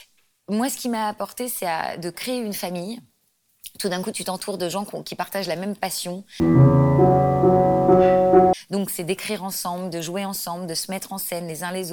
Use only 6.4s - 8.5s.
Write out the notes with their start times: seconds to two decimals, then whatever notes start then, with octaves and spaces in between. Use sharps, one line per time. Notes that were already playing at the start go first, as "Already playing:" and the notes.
Already playing: E2
6.54 C#3
6.98 F#3
7.43 F#3
7.88 F#3
8.33 F#3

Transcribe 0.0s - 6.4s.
moi, ce qui m'a apporté, c'est de créer une famille tout d'un coup, tu t'entoures de gens qui partagent la même passion.